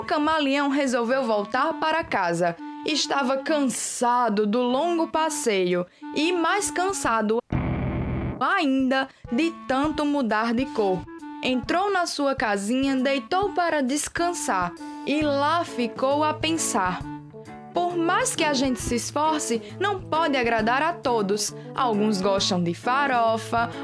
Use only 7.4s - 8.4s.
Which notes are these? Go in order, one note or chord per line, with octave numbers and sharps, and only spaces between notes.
E1 C2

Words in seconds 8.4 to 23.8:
ainda de tanto mudar de cor. Entrou na sua casinha, deitou para descansar e lá ficou a pensar. Por mais que a gente se esforce, não pode agradar a todos. Alguns gostam de farofa,